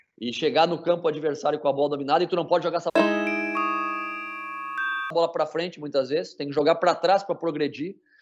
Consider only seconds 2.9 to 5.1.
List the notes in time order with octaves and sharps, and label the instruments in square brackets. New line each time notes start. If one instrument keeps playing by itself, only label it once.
[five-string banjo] G#3 D#4 E4 [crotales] G#6 E7
[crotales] D7
C#6 D#6
G6